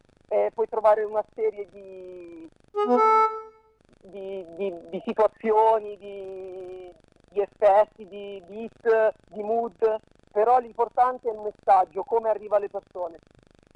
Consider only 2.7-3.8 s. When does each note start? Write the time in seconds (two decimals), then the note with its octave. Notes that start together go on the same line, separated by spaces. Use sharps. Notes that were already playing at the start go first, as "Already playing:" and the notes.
2.77 G#4
2.86 B3
2.96 A4